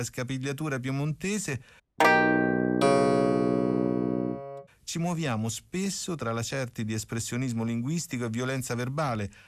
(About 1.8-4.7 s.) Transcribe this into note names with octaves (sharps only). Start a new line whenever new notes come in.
B1 D#3 G4
C#3